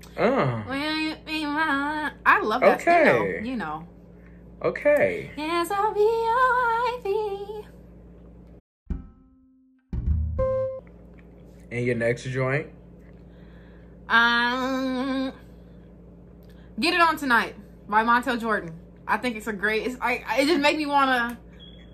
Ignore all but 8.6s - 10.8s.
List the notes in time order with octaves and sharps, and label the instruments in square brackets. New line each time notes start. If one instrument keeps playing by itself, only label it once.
[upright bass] C4
A#1 G#2
D#2 A2
[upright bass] A2 [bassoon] C5